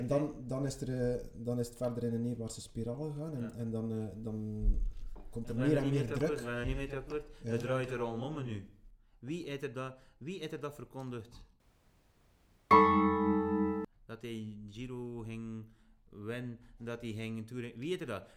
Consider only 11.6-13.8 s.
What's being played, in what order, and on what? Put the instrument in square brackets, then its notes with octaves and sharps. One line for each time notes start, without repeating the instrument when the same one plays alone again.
[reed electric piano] F2 [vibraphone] G3 G#3 D#4 [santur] A4 B5 [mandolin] C#6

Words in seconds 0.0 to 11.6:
En dan, dan, is er, eh, dan is het verder in een neerwaartse spiraal gegaan en, en dan, eh, dan komt er meer er en meer mee druk. ben er niet akkoord. Het draait er al om nu. Wie heeft er dat, wie heeft er dat verkondigd?